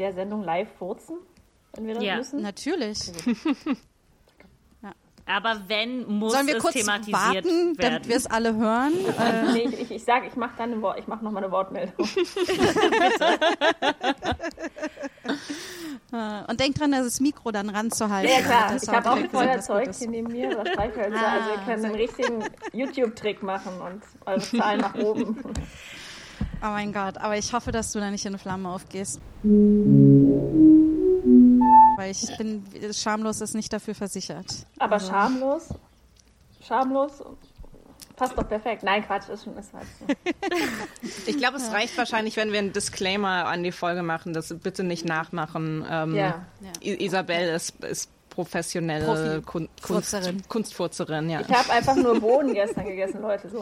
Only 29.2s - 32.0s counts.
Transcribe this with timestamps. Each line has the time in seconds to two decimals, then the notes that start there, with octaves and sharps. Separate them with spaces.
29.44 G#3
29.85 C#3
30.20 A#1
30.52 D#4
30.93 F#4
31.25 B3
31.62 A5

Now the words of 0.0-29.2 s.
der Sendung live furzen, wenn wir das Ja. müssen? Natürlich. Aber wenn, muss Sollen wir es kurz thematisiert warten, damit werden. wir es alle hören? Äh, Nee, ich, ich, ich sage, ich mache dann ein Wort, ich mache nochmal eine Wortmeldung. Äh, Und denkt dran, das Mikro dann ranzuhalten. Ja, klar. damit Ich habe auch ein Feuerzeug hier neben mir, das Streichhölzer. also wir können einen richtigen YouTube-Trick machen und eure Zahlen nach oben. Oh mein Gott, aber ich hoffe, dass du da nicht in Flammen aufgehst,